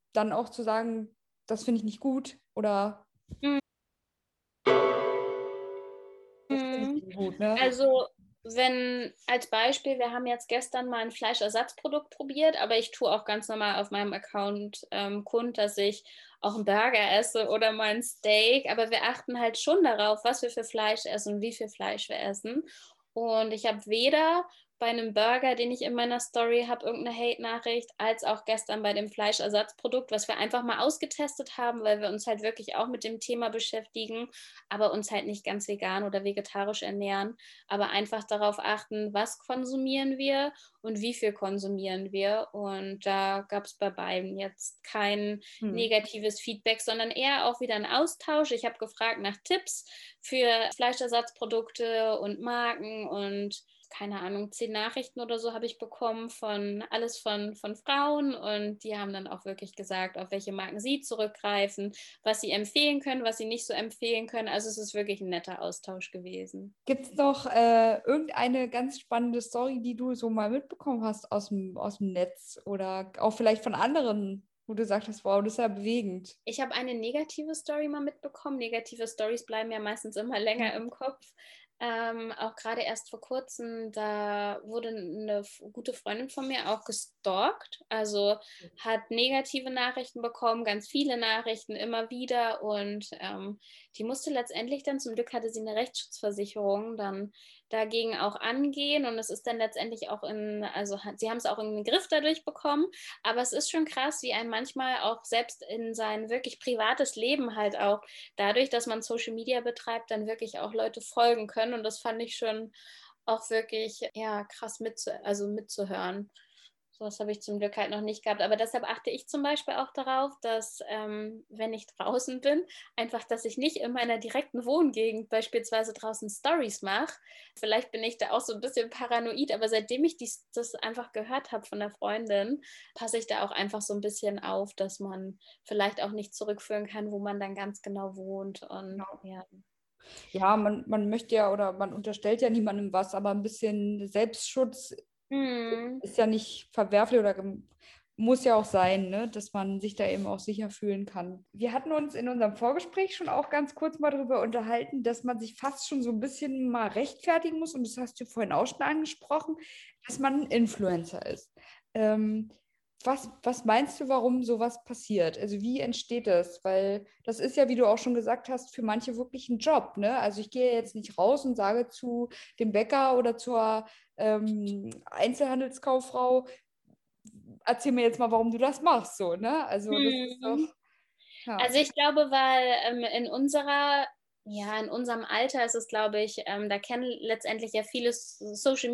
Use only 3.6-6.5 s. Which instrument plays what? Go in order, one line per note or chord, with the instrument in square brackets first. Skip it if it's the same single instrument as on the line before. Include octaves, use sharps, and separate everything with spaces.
[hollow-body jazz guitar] G4 A4 B4 C#5 E5 F5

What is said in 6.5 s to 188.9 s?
das finde ich nicht gut. Ne? Also wenn als Beispiel, wir haben jetzt gestern mal ein Fleischersatzprodukt probiert, aber ich tue auch ganz normal auf meinem Account ähm, kund, dass ich auch einen Burger esse oder mal ein Steak, aber wir achten halt schon darauf, was wir für Fleisch essen und wie viel Fleisch wir essen. Und ich habe weder bei einem Burger, den ich in meiner Story habe, irgendeine Hate-Nachricht, als auch gestern bei dem Fleischersatzprodukt, was wir einfach mal ausgetestet haben, weil wir uns halt wirklich auch mit dem Thema beschäftigen, aber uns halt nicht ganz vegan oder vegetarisch ernähren, aber einfach darauf achten, was konsumieren wir und wie viel konsumieren wir. Und da gab es bei beiden jetzt kein hm. negatives Feedback, sondern eher auch wieder ein Austausch. Ich habe gefragt nach Tipps für Fleischersatzprodukte und Marken und keine Ahnung, zehn Nachrichten oder so habe ich bekommen von alles von, von Frauen und die haben dann auch wirklich gesagt, auf welche Marken sie zurückgreifen, was sie empfehlen können, was sie nicht so empfehlen können. Also es ist wirklich ein netter Austausch gewesen. Gibt es noch äh, irgendeine ganz spannende Story, die du so mal mitbekommen hast aus dem, aus dem Netz oder auch vielleicht von anderen wo du sagtest, wow, das ist ja bewegend. Ich habe eine negative Story mal mitbekommen. Negative Stories bleiben ja meistens immer länger im Kopf. Ähm, auch gerade erst vor kurzem, da wurde eine gute Freundin von mir auch gestalkt. Also hat negative Nachrichten bekommen, ganz viele Nachrichten immer wieder. Und ähm, die musste letztendlich dann, zum Glück hatte sie eine Rechtsschutzversicherung, dann dagegen auch angehen. Und es ist dann letztendlich auch in, also sie haben es auch in den Griff dadurch bekommen. Aber es ist schon krass, wie ein manchmal auch selbst in sein wirklich privates Leben halt auch dadurch, dass man Social Media betreibt, dann wirklich auch Leute folgen können können. Und das fand ich schon auch wirklich ja, krass mitzu also mitzuhören. So was habe ich zum Glück halt noch nicht gehabt. Aber deshalb achte ich zum Beispiel auch darauf, dass, ähm, wenn ich draußen bin, einfach, dass ich nicht in meiner direkten Wohngegend beispielsweise draußen Stories mache. Vielleicht bin ich da auch so ein bisschen paranoid, aber seitdem ich dies, das einfach gehört habe von der Freundin, passe ich da auch einfach so ein bisschen auf, dass man vielleicht auch nicht zurückführen kann, wo man dann ganz genau wohnt. Und genau. ja. Ja, man, man möchte ja oder man unterstellt ja niemandem was, aber ein bisschen Selbstschutz mhm. ist ja nicht verwerflich oder muss ja auch sein, ne, dass man sich da eben auch sicher fühlen kann. Wir hatten uns in unserem Vorgespräch schon auch ganz kurz mal darüber unterhalten, dass man sich fast schon so ein bisschen mal rechtfertigen muss, und das hast du vorhin auch schon angesprochen, dass man ein Influencer ist. Ähm, was, was meinst du, warum sowas passiert? Also wie entsteht das? Weil das ist ja, wie du auch schon gesagt hast, für manche wirklich ein Job. Ne? Also ich gehe jetzt nicht raus und sage zu dem Bäcker oder zur ähm, Einzelhandelskauffrau, erzähl mir jetzt mal, warum du das machst. So, ne? Also das ist doch. Ja. Also ich glaube, weil ähm, in unserer Ja, in unserem Alter ist es, glaube ich, ähm, da kennen letztendlich ja viele Social